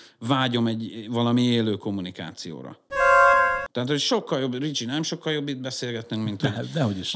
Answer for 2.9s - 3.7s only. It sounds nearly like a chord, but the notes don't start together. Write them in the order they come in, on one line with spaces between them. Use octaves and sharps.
C#5 C5 F5